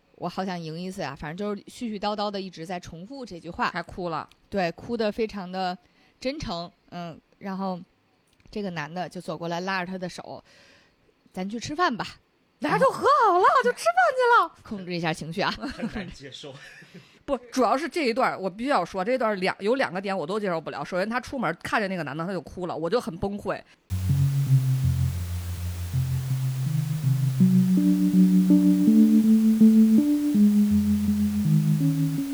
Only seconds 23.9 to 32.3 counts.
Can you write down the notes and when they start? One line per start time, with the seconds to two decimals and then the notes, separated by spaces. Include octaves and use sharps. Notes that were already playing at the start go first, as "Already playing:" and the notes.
Already playing: F#2
24.09 C#3
24.47 C3
24.84 F2
25.20 F2
25.57 F2
25.94 C3
26.30 C3
26.66 D#3
27.04 C3
27.40 F#3
27.77 D4
28.13 F#3
28.50 D4
28.87 A3
29.24 A3
29.60 A3
29.98 D4
30.34 G#3
30.71 F2
31.08 G#3
31.45 D#3
31.81 C#4
32.18 C#4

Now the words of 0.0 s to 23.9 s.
我好想赢一次呀、反正就是絮絮叨叨的一直在重复这句话，还哭了。对，哭得非常的真诚，嗯，然后这个男的就走过来拉着他的手，咱去吃饭吧，俩人就和好了，就吃饭去了。控制一下情绪啊，很难接受。不，主要是这一段，我必须要说，这一段两有两个点我都接受不了。首先，他出门看见那个男的，他就哭了，我就很崩溃。